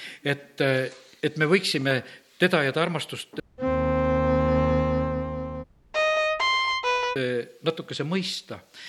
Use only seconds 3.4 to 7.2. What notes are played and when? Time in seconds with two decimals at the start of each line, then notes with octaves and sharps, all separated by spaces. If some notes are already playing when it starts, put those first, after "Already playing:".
3.61 D#2 C4
5.94 D#5
6.40 C6
6.84 B4